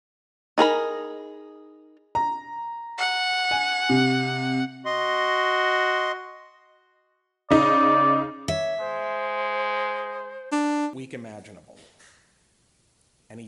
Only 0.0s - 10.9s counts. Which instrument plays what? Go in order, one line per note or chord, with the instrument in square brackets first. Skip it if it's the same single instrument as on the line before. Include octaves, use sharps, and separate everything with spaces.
[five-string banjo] D#4 G#4 A#4 B5
[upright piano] A#5
[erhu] F#5
[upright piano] G#5
C3
[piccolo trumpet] F#4 [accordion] D#5 C6
[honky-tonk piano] C#3 D#4 [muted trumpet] D5
[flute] C#5 [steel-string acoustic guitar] E5
[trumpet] G#3 [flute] C5
[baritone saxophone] D4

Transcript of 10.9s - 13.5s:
week imaginable. And he